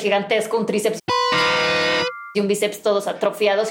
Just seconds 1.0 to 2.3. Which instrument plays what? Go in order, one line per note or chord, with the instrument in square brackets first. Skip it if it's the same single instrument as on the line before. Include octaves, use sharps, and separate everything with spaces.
[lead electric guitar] B4 [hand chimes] B5 C6
[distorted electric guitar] F3 D#4 [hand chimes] D6 F6 C7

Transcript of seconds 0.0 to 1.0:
gigantesco, un tríceps